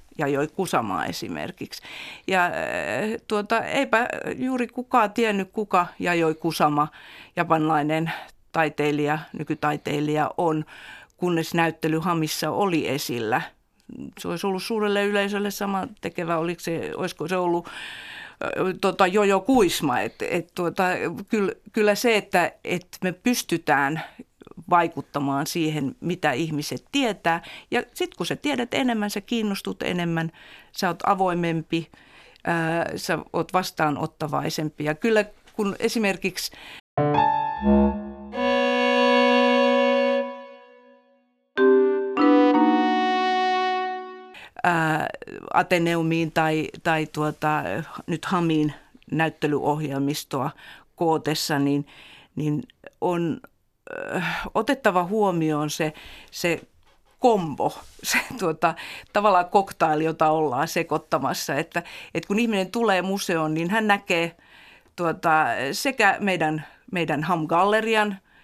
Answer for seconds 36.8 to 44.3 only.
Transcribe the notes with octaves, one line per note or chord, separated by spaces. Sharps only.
D3
G#5 A5
C#2
B3 C#5
C4 D4 G4
B3 D4 E4 B4
A#3 D#4 F#4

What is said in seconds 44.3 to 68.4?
ää, Ateneumiin tai, tai tuota, nyt Hamiin näyttelyohjelmistoa kootessa, niin, niin on äh, otettava huomioon se, se kombo, se tuota, tavallaan koktaili, jota ollaan sekoittamassa. Että, että kun ihminen tulee museoon, niin hän näkee tuota, sekä meidän, meidän Ham-gallerian–